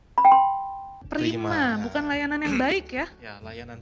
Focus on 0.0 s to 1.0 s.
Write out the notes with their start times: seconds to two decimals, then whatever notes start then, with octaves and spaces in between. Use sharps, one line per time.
0.18 B5
0.25 G5
0.32 C6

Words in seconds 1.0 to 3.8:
prima, Prima. bukan layanan yang baik ya Ya, layanan